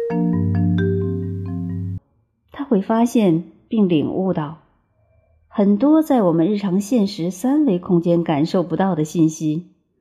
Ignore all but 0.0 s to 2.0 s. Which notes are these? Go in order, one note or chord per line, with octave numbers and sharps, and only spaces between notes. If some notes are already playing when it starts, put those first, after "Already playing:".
Already playing: A#4
F3 A#3 D4
G2
F3 A#3 D4
G2 G4
F3 C4
G2
F3 C4
G2